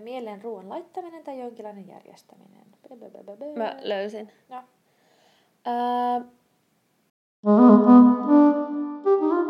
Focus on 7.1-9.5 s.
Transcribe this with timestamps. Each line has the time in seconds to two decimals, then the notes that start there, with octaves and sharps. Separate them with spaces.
7.46 G#3
7.58 B3
7.70 G#3
7.87 B3
8.26 D4
9.06 G4
9.21 D#4
9.33 F4